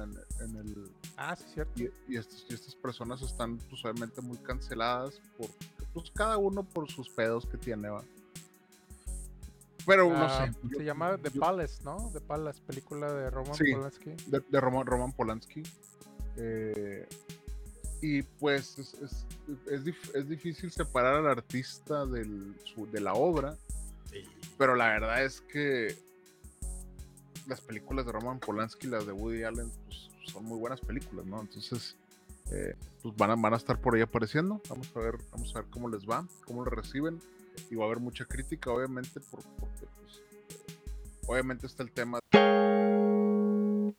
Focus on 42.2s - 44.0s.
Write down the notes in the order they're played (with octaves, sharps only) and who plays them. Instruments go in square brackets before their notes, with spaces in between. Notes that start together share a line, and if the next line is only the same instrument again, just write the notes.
[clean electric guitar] G#3 G#4 A#4 C#5 F5 G5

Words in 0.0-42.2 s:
en, en el. Ah, sí, cierto. Y, y estos- y estas personas están, pues, obviamente, muy canceladas. Por, pues, cada uno por sus pedos que tiene, ¿va? Pero no Ah, sé. se yo- llama The yo- Palace, ¿no? The Palace, película de Roman Sí. Polanski. de, de Roman, Roman Polanski. Eh, y pues es, es, es dif- es difícil separar al artista del, su- de la obra, pero la verdad es que las películas de Roman Polanski y las de Woody Allen pues, son muy buenas películas, ¿no? Entonces, eh, pues van a, van a estar por ahí apareciendo. Vamos a ver, vamos a ver cómo les va, cómo lo reciben. Y va a haber mucha crítica, obviamente, por- porque pues, eh, obviamente está el tema